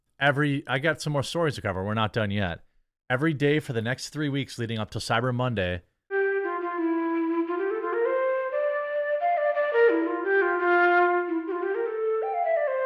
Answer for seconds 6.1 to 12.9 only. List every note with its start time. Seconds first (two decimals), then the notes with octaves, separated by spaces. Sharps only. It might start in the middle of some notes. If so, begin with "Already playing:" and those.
Already playing: G4
6.44 F4
6.61 F4
6.78 E4
7.47 F4
7.58 G4
7.71 A4
7.82 F4
7.93 A#4
8.06 C5
8.52 D5
9.20 F5
9.37 D5
9.55 D5
9.73 A#4
9.89 E4
10.07 F4
10.24 G4
10.42 F4
10.59 F4
11.28 E4
11.47 G4
11.52 F4
11.63 G4
11.75 A#4
11.86 A4
12.22 G5
12.34 F5
12.45 E5
12.57 D5
12.68 C5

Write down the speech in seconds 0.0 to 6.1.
every I got some more stories to cover. We're not done yet. Every day for the next 3 weeks leading up to Cyber Monday,